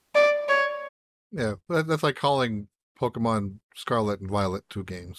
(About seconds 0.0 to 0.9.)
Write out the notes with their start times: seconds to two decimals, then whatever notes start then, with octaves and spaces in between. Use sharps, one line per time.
0.15 D5
0.49 C#5